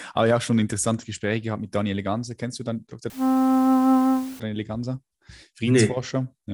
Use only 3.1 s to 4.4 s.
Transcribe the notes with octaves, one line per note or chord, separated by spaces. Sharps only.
C4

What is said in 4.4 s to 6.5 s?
Daniel Ganser? Friedensforscher, nee.